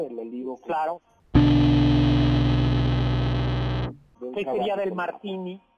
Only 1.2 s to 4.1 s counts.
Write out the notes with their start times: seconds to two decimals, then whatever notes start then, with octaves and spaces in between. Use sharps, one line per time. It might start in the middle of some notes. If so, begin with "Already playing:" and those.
1.34 B1 B2 D3 D4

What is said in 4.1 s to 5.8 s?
¿qué sería del martini